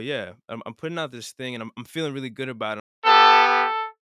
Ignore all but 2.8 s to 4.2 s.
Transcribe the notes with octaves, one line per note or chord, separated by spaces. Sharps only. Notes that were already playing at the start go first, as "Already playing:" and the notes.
B3 G4 A4
A4